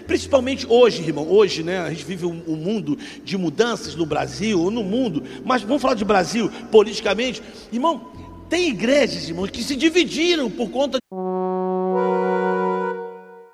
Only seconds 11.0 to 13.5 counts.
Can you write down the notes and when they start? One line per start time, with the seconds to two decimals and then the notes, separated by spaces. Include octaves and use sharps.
11.13 F#3
11.93 A#4 B4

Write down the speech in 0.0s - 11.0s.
Principalmente hoje, irmão, hoje, né? A gente vive um, um mundo de mudanças no Brasil, ou no mundo, mas vamos falar de Brasil politicamente. Irmão, tem igrejas, irmão, que se dividiram por conta